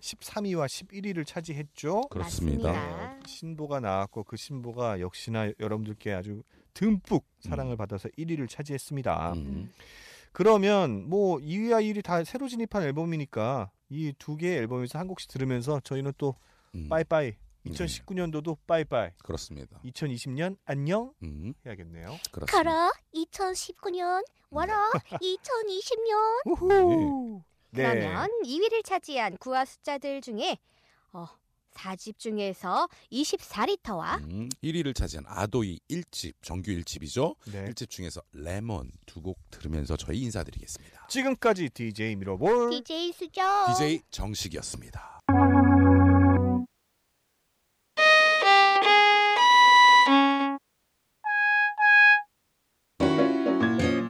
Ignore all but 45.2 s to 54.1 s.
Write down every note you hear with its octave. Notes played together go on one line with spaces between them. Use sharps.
F#2 B3 C#4
D#5
G4
G#4
B5
C#4
G#5
G#5
D#3 C#4 E4 F#4
C#4 F4
F#3 C#4
A#2 G#6
F3 C#4 D#5